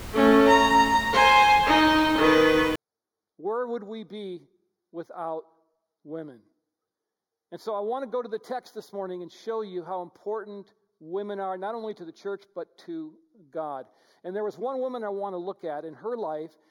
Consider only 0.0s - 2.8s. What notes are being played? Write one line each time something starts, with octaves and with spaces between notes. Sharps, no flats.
A3 C#4
A#5
C5 G#5
D#4
D#3 B4